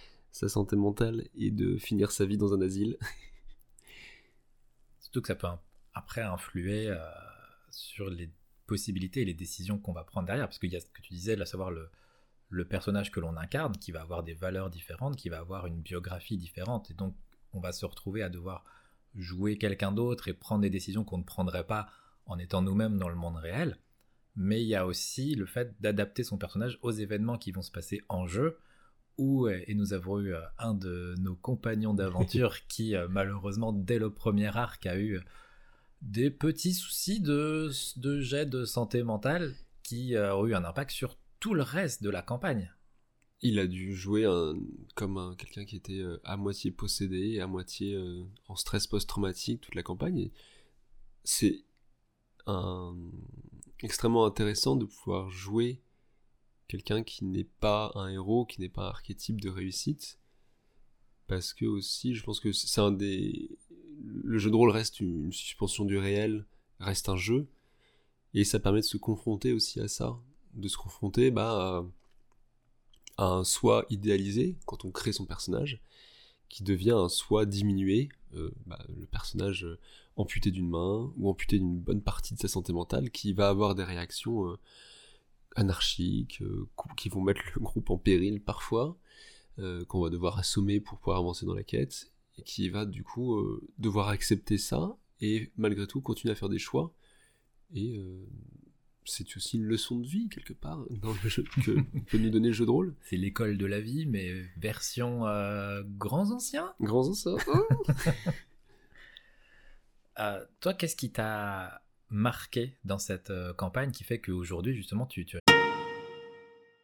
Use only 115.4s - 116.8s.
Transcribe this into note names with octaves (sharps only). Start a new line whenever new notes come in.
A#4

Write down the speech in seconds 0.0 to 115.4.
sa santé mentale et de finir sa vie dans un asile. Surtout que ça peut après influer sur les possibilités et les décisions qu'on va prendre derrière. Parce qu'il y a ce que tu disais, à savoir le, le personnage que l'on incarne, qui va avoir des valeurs différentes, qui va avoir une biographie différente. Et donc, on va se retrouver à devoir jouer quelqu'un d'autre et prendre des décisions qu'on ne prendrait pas en étant nous-mêmes dans le monde réel. Mais il y a aussi le fait d'adapter son personnage aux événements qui vont se passer en jeu. Où, et nous avons eu un de nos compagnons d'aventure qui, malheureusement, dès le premier arc, a eu des petits soucis de, de jet de santé mentale qui euh, ont eu un impact sur tout le reste de la campagne. Il a dû jouer un, comme un, quelqu'un qui était euh, à moitié possédé à moitié euh, en stress post-traumatique toute la campagne. C'est extrêmement intéressant de pouvoir jouer quelqu'un qui n'est pas un héros, qui n'est pas un archétype de réussite. Parce que aussi, je pense que c'est un des, le jeu de rôle reste une suspension du réel, reste un jeu, et ça permet de se confronter aussi à ça, de se confronter bah, à un soi idéalisé quand on crée son personnage, qui devient un soi diminué, euh, bah, le personnage amputé d'une main ou amputé d'une bonne partie de sa santé mentale, qui va avoir des réactions euh, anarchiques, euh, qui vont mettre le groupe en péril parfois, euh, qu'on va devoir assommer pour pouvoir avancer dans la quête, et qui va du coup euh, devoir accepter ça et malgré tout continuer à faire des choix et euh, c'est aussi une leçon de vie quelque part dans le jeu que peut nous donner le jeu de rôle. C'est l'école de la vie mais version euh, grands anciens. Grands anciens. toi, qu'est-ce qui t'a marqué dans cette campagne qui fait qu'aujourd'hui justement tu, tu, as